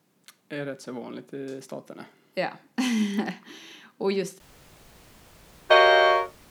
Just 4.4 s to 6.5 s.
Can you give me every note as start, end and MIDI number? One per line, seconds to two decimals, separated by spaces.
5.70 6.21 66
5.70 6.21 67
5.70 6.21 70
5.70 6.21 73
5.70 6.21 75
5.70 6.21 77